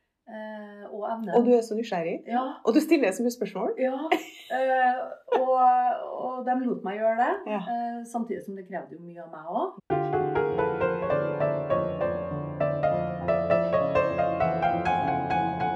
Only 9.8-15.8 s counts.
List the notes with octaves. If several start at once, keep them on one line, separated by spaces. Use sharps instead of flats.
D3 F4 G4
F#4 G#4
D3
G#4 A#4
F2
A4 B4
F2 A#4 C5
C#5
D3 C5 D5
D3 D5 E5
F2 C#5 D#5
F2 C5 D5
D3
D3 D5 E5
D#5 F5
F2
F2
D5 E5
F2 D5 E5
C#5 D#5
C#3
C5 D5
F2
D#5 F5
E3 E5 F#5
F5 G5
F2
F#5 G#5
C#3
F#5 G#5
F2 F#5 G#5
F#5 G#5